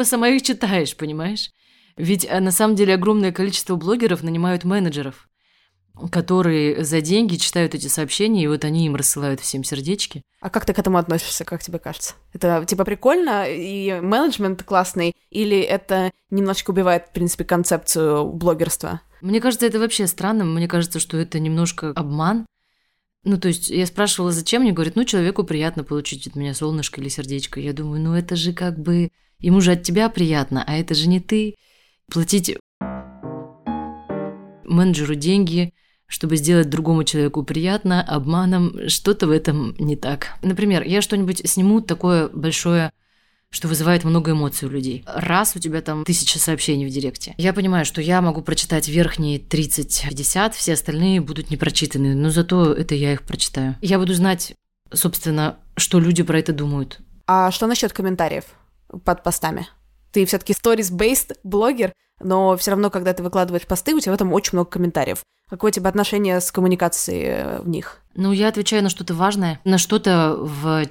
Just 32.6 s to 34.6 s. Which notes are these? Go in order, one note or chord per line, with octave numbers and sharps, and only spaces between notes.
C2
C3 D#3
D#2 G#5
D#3 G3 D4